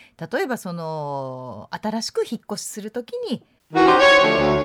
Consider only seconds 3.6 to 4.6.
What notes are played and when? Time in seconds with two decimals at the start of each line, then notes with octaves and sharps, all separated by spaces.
3.74 D#3 E3 F#4
3.86 C#4 D#4 G4 C5
3.99 C#5
4.22 D3 F3 A3
4.37 D2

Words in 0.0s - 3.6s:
例えばその新しく引っ越しする時に